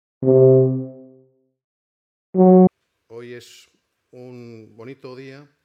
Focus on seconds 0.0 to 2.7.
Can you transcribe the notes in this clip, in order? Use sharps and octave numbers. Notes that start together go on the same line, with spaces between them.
C3
F#3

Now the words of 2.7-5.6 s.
hoy es un bonito día